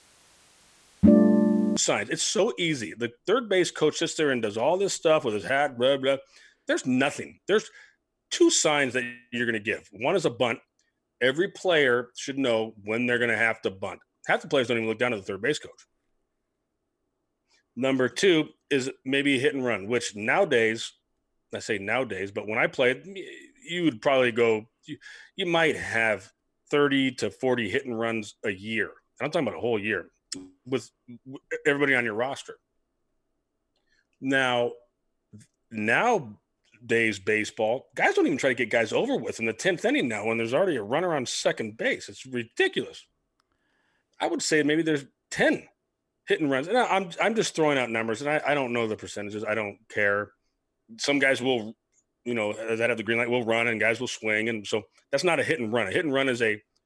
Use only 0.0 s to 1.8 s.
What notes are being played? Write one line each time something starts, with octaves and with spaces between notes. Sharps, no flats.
G3 A3 D4 F4 D5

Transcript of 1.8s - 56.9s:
signs. It's so easy. The third base coach sits there and does all this stuff with his hat blah blah. There's nothing. There's two signs that you're going to give. One is a bunt. Every player should know when they're going to have to bunt. Half the players don't even look down at the third base coach. Number two is maybe hit and run which nowadays i say nowadays but when i played you would probably go, you, you might have 30 to 40 hit and runs a year. I'm talking about a whole year with everybody on your roster. Now, nowadays baseball, guys don't even try to get guys over with in the 10th inning now when there's already a runner on second base. It's ridiculous. I would say maybe there's 10 hit and runs. And I'm, I'm just throwing out numbers and I, I don't know the percentages. I don't care. Some guys will you know, that have the green light will run and guys will swing. And so that's not a hit and run. A hit and run is a